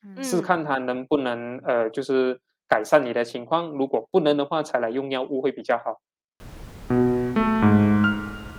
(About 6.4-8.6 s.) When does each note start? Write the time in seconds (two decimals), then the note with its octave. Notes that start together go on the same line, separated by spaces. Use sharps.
6.90 B2
7.36 A3
7.62 G#2
8.04 F6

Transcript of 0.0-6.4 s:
试嗯看它能不能呃就是改善你的情况，如果不能的话，才来用药物会比较好。